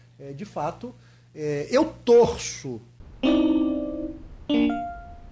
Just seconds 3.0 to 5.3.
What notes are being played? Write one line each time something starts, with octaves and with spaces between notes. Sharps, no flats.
C4 C#4 D#4 E4 D5
A#3 D4
F5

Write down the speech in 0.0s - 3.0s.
é, de fato, é, eu torço